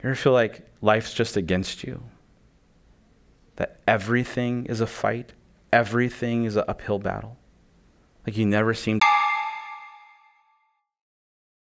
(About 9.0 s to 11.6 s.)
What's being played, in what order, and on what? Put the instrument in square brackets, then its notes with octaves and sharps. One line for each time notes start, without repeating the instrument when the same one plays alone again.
[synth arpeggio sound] G#5 A5 D6 C7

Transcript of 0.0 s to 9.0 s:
ever feel like life's just against you? That everything is a fight, everything is an uphill battle? Like you never seem